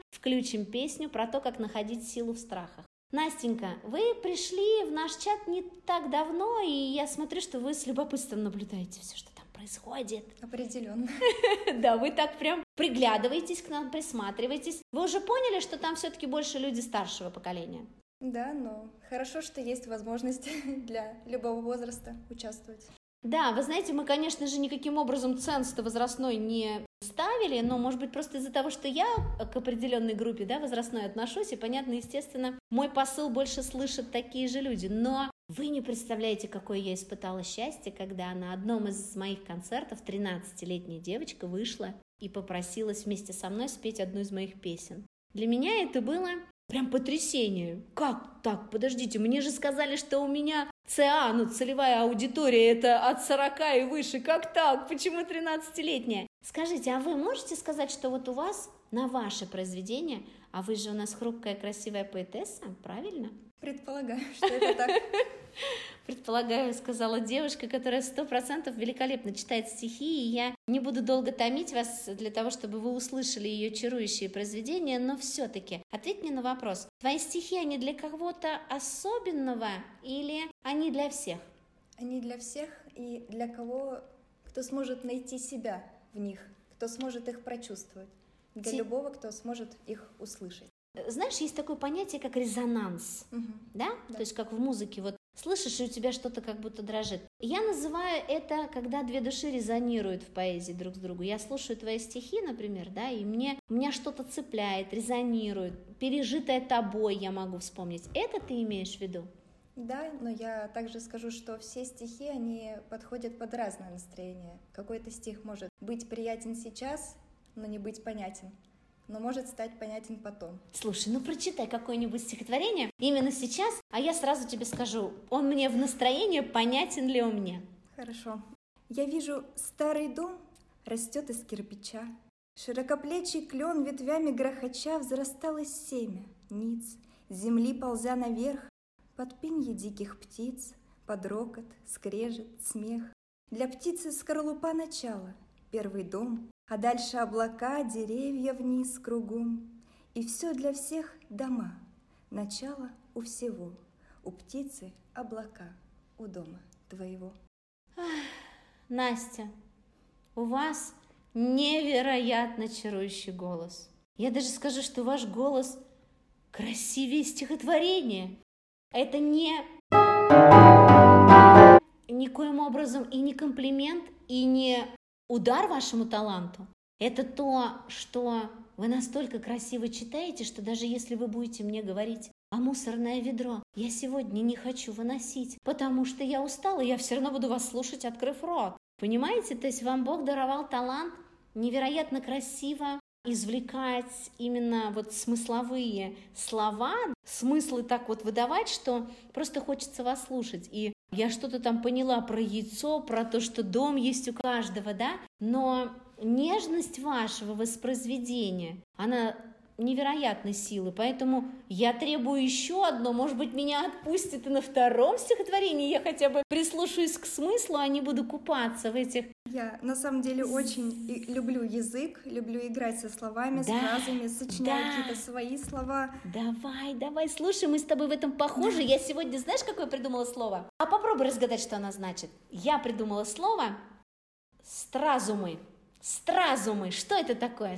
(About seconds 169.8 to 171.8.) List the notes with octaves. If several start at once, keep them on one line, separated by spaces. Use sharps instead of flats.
G#4 E5
D3 D#3
A2 G3 B3 G#4
G2 B3 B4
A#3 E4 G4 B4
F3 G#3 G4 D5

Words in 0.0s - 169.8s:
включим песню про то, как находить силу в страхах. Настенька, вы пришли в наш чат не так давно, и я смотрю, что вы с любопытством наблюдаете все, что там происходит. Определенно. Да, вы так прям приглядываетесь к нам, присматриваетесь. Вы уже поняли, что там все-таки больше люди старшего поколения? Да, но хорошо, что есть возможность для любого возраста участвовать. Да, вы знаете, мы, конечно же, никаким образом ценз возрастной не ставили, но, может быть, просто из-за того, что я к определенной группе да, возрастной отношусь, и, понятно, естественно, мой посыл больше слышат такие же люди. Но вы не представляете, какое я испытала счастье, когда на одном из моих концертов 13-летняя девочка вышла и попросилась вместе со мной спеть одну из моих песен. Для меня это было Прям потрясение. Как так? Подождите, мне же сказали, что у меня ЦА, ну, целевая аудитория, это от 40 и выше. Как так? Почему 13-летняя? Скажите, а вы можете сказать, что вот у вас на ваше произведение, а вы же у нас хрупкая, красивая поэтесса, правильно? Предполагаю, что это так. Предполагаю, сказала девушка, которая сто процентов великолепно читает стихи, и я не буду долго томить вас для того, чтобы вы услышали ее чарующие произведения, но все-таки ответь мне на вопрос. Твои стихи, они для кого-то особенного или они для всех? Они для всех и для кого, кто сможет найти себя в них, кто сможет их прочувствовать, для Ти... любого, кто сможет их услышать. Знаешь, есть такое понятие, как резонанс, угу. да? да? То есть как в музыке, вот слышишь, и у тебя что-то как будто дрожит. Я называю это, когда две души резонируют в поэзии друг с другом. Я слушаю твои стихи, например, да, и мне, меня что-то цепляет, резонирует, пережитое тобой я могу вспомнить. Это ты имеешь в виду? Да, но я также скажу, что все стихи, они подходят под разное настроение. Какой-то стих может быть приятен сейчас, но не быть понятен но может стать понятен потом. Слушай, ну прочитай какое-нибудь стихотворение именно сейчас, а я сразу тебе скажу, он мне в настроении, понятен ли он мне. Хорошо. Я вижу старый дом растет из кирпича, Широкоплечий клен ветвями грохоча Взрасталось семя, ниц, Земли ползя наверх, Под пенье диких птиц, Под рокот, скрежет, смех. Для птицы скорлупа начала, Первый дом, а дальше облака, деревья вниз кругом. И все для всех дома, начало у всего, у птицы облака, у дома твоего. Настя, у вас невероятно чарующий голос. Я даже скажу, что ваш голос красивее стихотворения. Это не